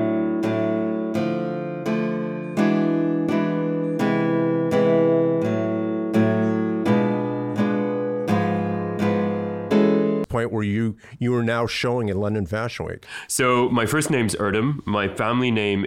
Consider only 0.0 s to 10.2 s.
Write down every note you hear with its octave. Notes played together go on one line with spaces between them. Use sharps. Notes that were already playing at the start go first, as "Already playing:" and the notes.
Already playing: A2 F#3 A3 D4
A2 F#3 A3 D4
D3 F3 A3
D3 F3 A3
E3 G#3 B3 D4 F#4
E3 G#3 B3 D4 F#4
C3 E3 G#3 B3
C3 E3 G#3 B3
A2 F#3 A3
A2 F#3 A3
B2 G#3 B3 D4 F4
B2 G#3 B3 D4 F4
G#2 F3 G#3 B3
G#2 F3 G#3 B3
E3 G#3 C#4 F#4 A4